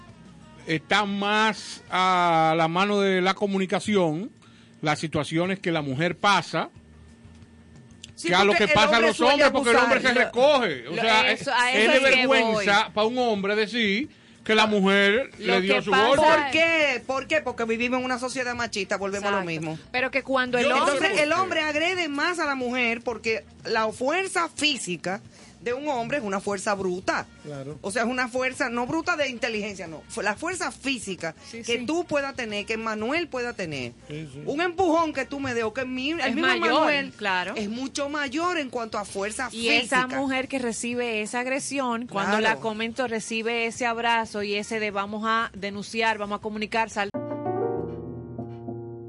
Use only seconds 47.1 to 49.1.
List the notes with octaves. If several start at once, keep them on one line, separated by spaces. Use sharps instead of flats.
A#2 D4
D4
A#2 F#4
G4
A#4
E2
B2
A#2
A#2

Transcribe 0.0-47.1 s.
está más a la mano de la comunicación, las situaciones que la mujer pasa, Sí, que a lo que pasa a los hombres, porque el hombre se recoge. O Lo- sea, eso- es, a eso es de vergüenza para un hombre decir que la mujer Lo le dio su golpe. ¿Por qué? ¿Por qué? Porque vivimos en una sociedad machista, volvemos a lo mismo. Pero que cuando el Yo- hombre... Entonces el hombre agrede más a la mujer porque la fuerza física de un hombre es una fuerza bruta. Claro. O sea, es una fuerza, no bruta de inteligencia, no. La fuerza física Sí, que sí. tú puedas tener, que Manuel pueda tener. Sí, sí. Un empujón que tú me des o que mi, el Es mismo mayor, Manuel claro. es mucho mayor en cuanto a fuerza Y física. esa mujer que recibe esa agresión, cuando Claro. la comento, recibe ese abrazo y ese de vamos a denunciar, vamos a comunicar, sal